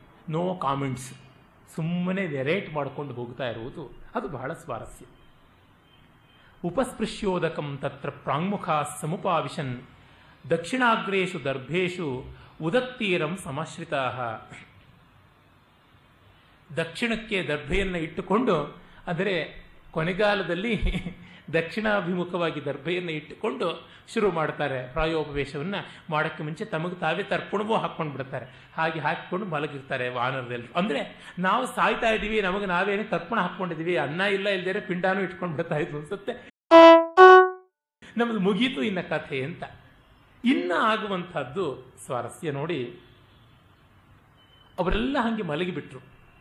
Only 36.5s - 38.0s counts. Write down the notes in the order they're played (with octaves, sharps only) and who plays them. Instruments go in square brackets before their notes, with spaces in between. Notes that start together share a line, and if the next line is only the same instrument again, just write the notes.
[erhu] E4
F#4